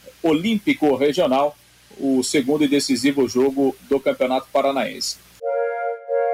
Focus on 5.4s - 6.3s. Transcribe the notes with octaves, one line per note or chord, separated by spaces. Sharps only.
A#4 C#5 F5
A#4 C#5 F5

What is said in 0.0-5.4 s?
Olímpico Regional, o segundo e decisivo jogo do Campeonato Paranaense.